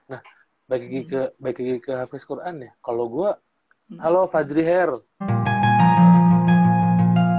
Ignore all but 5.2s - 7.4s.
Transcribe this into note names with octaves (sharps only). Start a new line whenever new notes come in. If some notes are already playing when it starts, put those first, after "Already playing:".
Already playing: G3 C6
A#2
A#2 G#5
A#2 G#5
F3 A#5
F3
F3
A#2
F3 G#5
A#2
A#2
A#2
F3 F5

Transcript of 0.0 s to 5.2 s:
Nah bagi Hmm. ke bagi ke hafiz Quran ya. Kalau gua Hmm. halo Fajri Her.